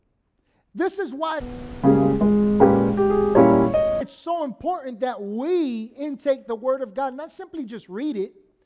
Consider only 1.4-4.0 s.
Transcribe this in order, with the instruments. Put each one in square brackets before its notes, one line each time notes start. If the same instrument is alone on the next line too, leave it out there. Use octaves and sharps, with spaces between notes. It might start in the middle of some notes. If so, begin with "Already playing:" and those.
Already playing: [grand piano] B3
[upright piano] C#3 G3 A#3 C#4 G#4 [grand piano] G#3
[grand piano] G#3
G#3
[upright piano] A#2 A#3 C#4 G4 B4
[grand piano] G4
G#4
[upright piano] A#2 G3 A#3 C#4 E4 [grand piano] C#5
[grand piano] D#5